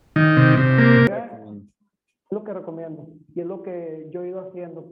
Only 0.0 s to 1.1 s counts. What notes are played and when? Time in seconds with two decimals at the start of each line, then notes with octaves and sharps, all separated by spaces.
0.16 D#3
0.37 C3
0.57 C3
0.78 A#3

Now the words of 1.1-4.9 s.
recomiendo. Es lo que recomiendo. Y es lo que yo he ido haciendo,